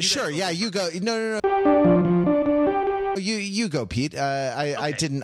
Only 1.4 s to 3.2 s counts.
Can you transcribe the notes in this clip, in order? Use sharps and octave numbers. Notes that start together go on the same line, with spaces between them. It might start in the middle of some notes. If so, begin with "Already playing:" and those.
G4
D4
F3
F3
D4
D4
G4
G4